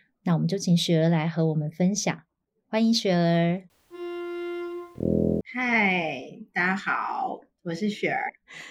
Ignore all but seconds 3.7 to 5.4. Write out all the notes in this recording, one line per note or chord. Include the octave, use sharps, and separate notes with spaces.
F4
E1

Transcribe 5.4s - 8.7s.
嗨，大家好，我是雪儿。